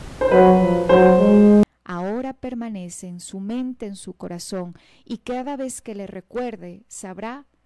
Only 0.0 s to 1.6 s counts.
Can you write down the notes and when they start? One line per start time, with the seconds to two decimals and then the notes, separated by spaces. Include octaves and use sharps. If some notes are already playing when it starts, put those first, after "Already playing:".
0.21 C5
0.31 F#3 B4
0.61 F3
0.89 F#3 C5
1.19 G#3